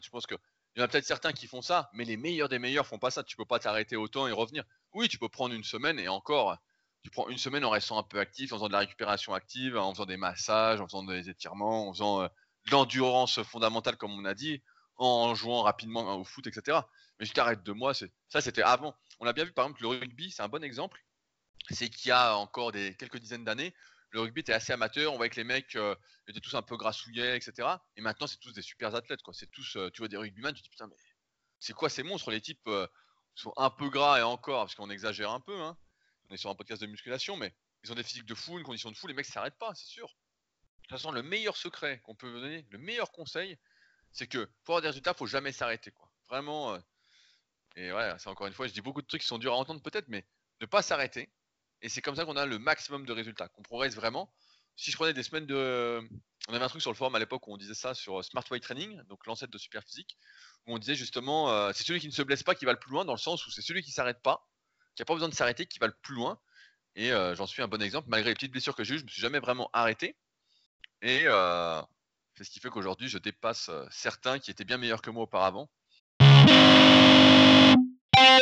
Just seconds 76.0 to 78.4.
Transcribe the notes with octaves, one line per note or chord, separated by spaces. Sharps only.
C#2
C4 D#4
C5 G5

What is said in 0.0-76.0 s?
Je pense qu'il y en a peut-être certains qui font ça, mais les meilleurs des meilleurs font pas ça. Tu peux pas t'arrêter autant et revenir. Oui, tu peux prendre une semaine et encore, tu prends une semaine en restant un peu actif, en faisant de la récupération active, en faisant des massages, en faisant des étirements, en faisant euh, de l'endurance fondamentale, comme on a dit, en jouant rapidement au foot, etc. Mais je t'arrête deux mois, ça c'était avant. On a bien vu par exemple le rugby, c'est un bon exemple. C'est qu'il y a encore des quelques dizaines d'années, le rugby était assez amateur. On voyait que les mecs euh, étaient tous un peu grassouillets, etc. Et maintenant, c'est tous des super athlètes. Quoi. C'est tous, euh, tu vois, des rugbyman. Tu te dis putain, mais c'est quoi ces monstres Les types euh, sont un peu gras et encore, parce qu'on exagère un peu. Hein. On est sur un podcast de musculation, mais ils ont des physiques de fou, une condition de fou. Les mecs s'arrêtent pas, c'est sûr. De toute façon, le meilleur secret qu'on peut donner, le meilleur conseil, c'est que pour avoir des résultats, faut jamais s'arrêter, quoi. Vraiment. et ouais, c'est encore une fois, je dis beaucoup de trucs qui sont durs à entendre peut-être, mais ne pas s'arrêter et c'est comme ça qu'on a le maximum de résultats, qu'on progresse vraiment. Si je prenais des semaines de. On avait un truc sur le forum à l'époque où on disait ça sur Smart Weight Training, donc l'ancêtre de Superphysique, où on disait justement, euh, c'est celui qui ne se blesse pas qui va le plus loin, dans le sens où c'est celui qui s'arrête pas, qui n'a pas besoin de s'arrêter, qui va le plus loin. Et euh, j'en suis un bon exemple. Malgré les petites blessures que j'ai eues, je me suis jamais vraiment arrêté. Et euh, c'est ce qui fait qu'aujourd'hui, je dépasse euh, certains qui étaient bien meilleurs que moi auparavant.